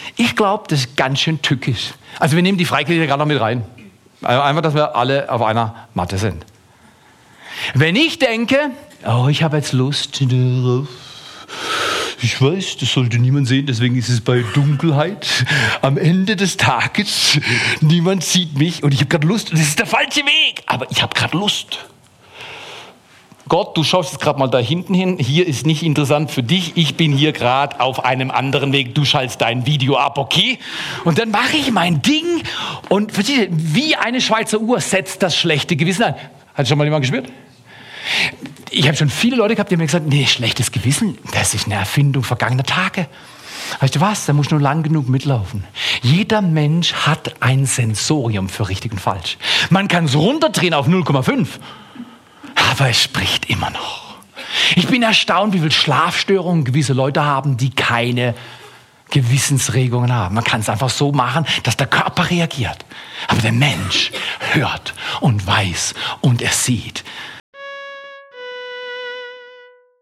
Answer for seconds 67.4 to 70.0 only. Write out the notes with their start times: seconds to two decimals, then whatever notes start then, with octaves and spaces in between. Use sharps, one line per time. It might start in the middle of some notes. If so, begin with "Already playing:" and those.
67.56 C#5
68.35 B4